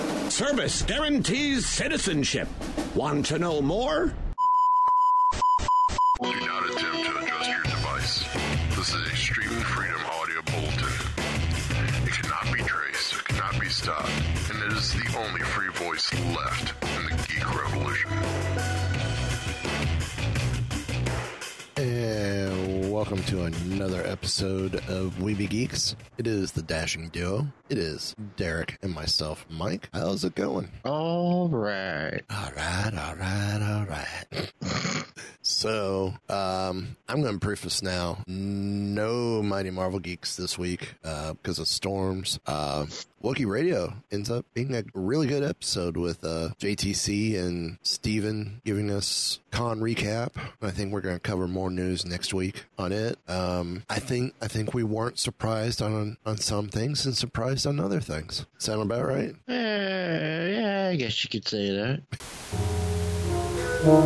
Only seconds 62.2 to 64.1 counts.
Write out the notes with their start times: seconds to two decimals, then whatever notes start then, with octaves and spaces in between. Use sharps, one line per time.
62.52 F2 G#2
63.24 B1 F4 G#4
63.56 B4 F5
63.82 D#3 E4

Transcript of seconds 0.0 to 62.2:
Service guarantees citizenship. Want to know more? Do not attempt to adjust your device. This is streaming freedom audio bulletin. It cannot be traced, it cannot be stopped, and it is the only free voice left welcome to another episode of Weeby Geeks. It is the Dashing Duo. It is Derek and myself, Mike. How's it going? All right. All right, all right, all right. so, um, I'm going to preface now. No Mighty Marvel Geeks this week uh, because of storms. Uh, Wookie Radio ends up being a really good episode with uh, JTC and Steven giving us con recap. I think we're going to cover more news next week on it. Um, I think I think we weren't surprised on on some things and surprised on other things. Sound about right? Uh, yeah, I guess you could say that.